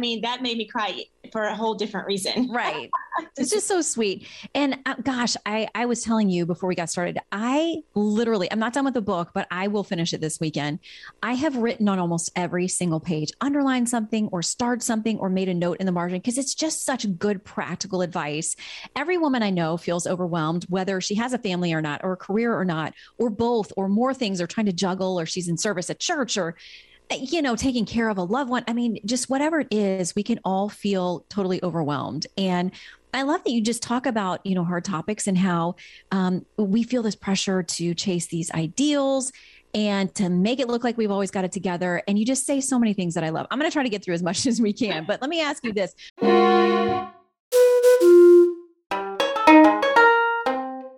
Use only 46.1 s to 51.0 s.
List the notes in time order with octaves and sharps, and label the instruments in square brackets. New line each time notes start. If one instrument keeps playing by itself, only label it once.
[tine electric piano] G#3 C#4 A#4 [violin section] F4 F#4
[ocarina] B4
B4
F4
[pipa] G3
C#5
A4
D#4
G#3
C#5
A#4
C4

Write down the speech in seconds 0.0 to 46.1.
mean, that made me cry for a whole different reason. Right. it's just so sweet. And uh, gosh, I I was telling you before we got started, I literally I'm not done with the book, but I will finish it this weekend. I have written on almost every single page, underlined something or starred something or made a note in the margin because it's just such good practical advice. Every woman I know feels overwhelmed whether she has a family or not or a career or not or both or more things or trying to juggle or she's in service service at church or you know, taking care of a loved one. I mean, just whatever it is, we can all feel totally overwhelmed. And I love that you just talk about, you know, hard topics and how um, we feel this pressure to chase these ideals and to make it look like we've always got it together. And you just say so many things that I love. I'm going to try to get through as much as we can. But let me ask you this.